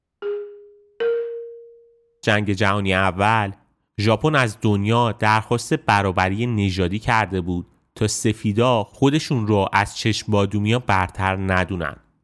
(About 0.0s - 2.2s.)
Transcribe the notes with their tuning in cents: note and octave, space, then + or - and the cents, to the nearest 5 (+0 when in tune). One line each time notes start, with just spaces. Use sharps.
G#4 -20
A#4 +5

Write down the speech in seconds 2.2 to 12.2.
جنگ جهانی اول ژاپن از دنیا درخواست برابری نژادی کرده بود تا سفیدا خودشون رو از چشم بادومیا برتر ندونن.